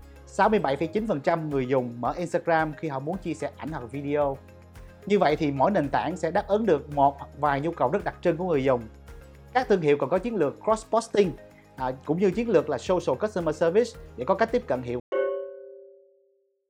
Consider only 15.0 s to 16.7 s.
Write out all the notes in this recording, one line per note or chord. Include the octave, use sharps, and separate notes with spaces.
G4 C5 C#5